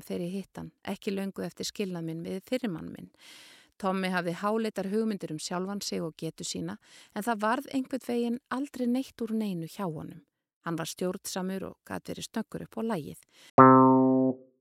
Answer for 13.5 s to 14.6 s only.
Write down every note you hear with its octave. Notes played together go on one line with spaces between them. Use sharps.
C3